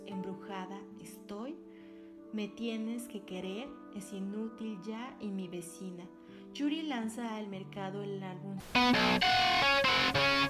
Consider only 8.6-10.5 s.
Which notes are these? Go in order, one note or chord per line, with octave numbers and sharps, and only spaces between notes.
B3
B1
F4 F#5
C#4
C4 F#5
C#3 C#4